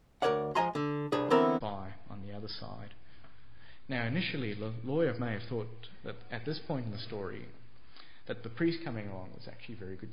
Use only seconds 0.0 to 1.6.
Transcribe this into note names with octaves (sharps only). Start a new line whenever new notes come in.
D2 D#3 A#4 C#5 D5 F#5
F3 G#3 D#5 G#5 A#5 C6
D3
C2 D4 G#4 B4
D3 E3 B3 C4 E4 A#4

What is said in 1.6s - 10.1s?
by on the other side. Now, initially, the lawyer may have thought that at this point in the story, that the priest coming along was actually very good